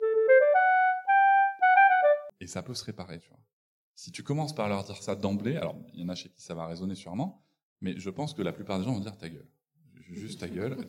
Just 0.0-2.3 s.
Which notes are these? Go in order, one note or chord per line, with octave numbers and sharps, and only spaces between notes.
A4
A4
C5
D5
F#5
G5
F#5
G5
F#5
D5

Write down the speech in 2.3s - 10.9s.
et ça peut se réparer, tu vois. Si tu commences par leur dire ça d'emblée, alors il y en a chez qui ça va résonner sûrement, mais je pense que la plupart des gens vont dire ta gueule. Juste ta gueule.